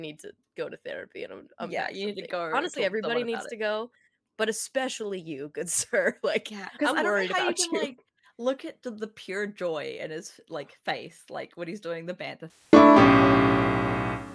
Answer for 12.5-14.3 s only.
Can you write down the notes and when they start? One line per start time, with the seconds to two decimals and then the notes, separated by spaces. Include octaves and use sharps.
12.73 A3 D4 E4 C#6 D6
12.96 B1 A2 C#4 G4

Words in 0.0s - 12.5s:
need to go to therapy and I'm, I'm Yeah, you need to go Honestly, everybody needs about to go, but especially you, good sir. Like, Yeah, I'm I don't worried know how about you can you. like look at the, the pure joy in his like face, like when he's doing the bantha